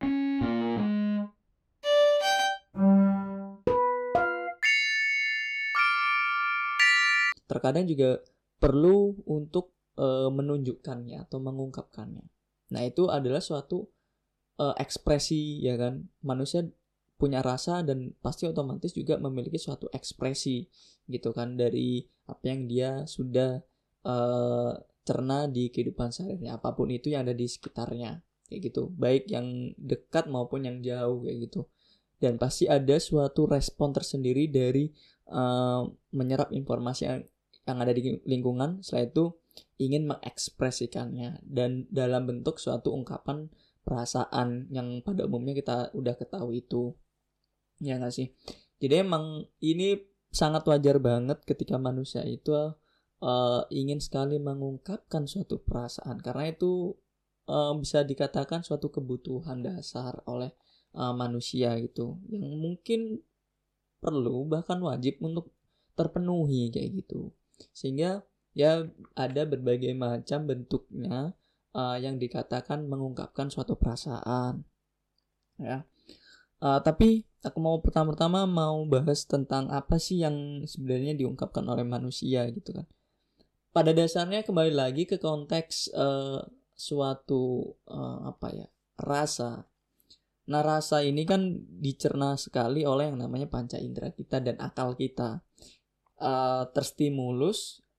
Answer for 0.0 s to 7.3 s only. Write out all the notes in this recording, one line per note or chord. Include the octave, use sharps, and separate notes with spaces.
C#4
A#2
G#3
D5
G5
G3
B4
F5
A6 C7 C#7 F7
D6 F6 A6 D7
A6 B6 D7 F7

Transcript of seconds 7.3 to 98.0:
terkadang juga perlu untuk uh, menunjukkannya atau mengungkapkannya. Nah itu adalah suatu uh, ekspresi ya kan. Manusia punya rasa dan pasti otomatis juga memiliki suatu ekspresi gitu kan dari apa yang dia sudah uh, cerna di kehidupan sehari-hari. Apa pun itu yang ada di sekitarnya kayak gitu. Baik yang dekat maupun yang jauh kayak gitu. Dan pasti ada suatu respon tersendiri dari uh, menyerap informasi yang, yang ada di lingkungan. Setelah itu ingin mengekspresikannya. Dan dalam bentuk suatu ungkapan perasaan yang pada umumnya kita udah ketahui itu ya nggak sih? Jadi emang ini sangat wajar banget ketika manusia itu uh, ingin sekali mengungkapkan suatu perasaan. Karena itu uh, bisa dikatakan suatu kebutuhan dasar oleh uh, manusia gitu. Yang mungkin perlu bahkan wajib untuk terpenuhi kayak gitu. Sehingga ya ada berbagai macam bentuknya uh, yang dikatakan mengungkapkan suatu perasaan. Ya uh, tapi aku mau pertama-tama mau bahas tentang apa sih yang sebenarnya diungkapkan oleh manusia gitu kan. Pada dasarnya kembali lagi ke konteks uh, suatu uh, apa ya rasa. Nah rasa ini kan dicerna sekali oleh yang namanya panca indera kita dan akal kita. Uh, terstimulus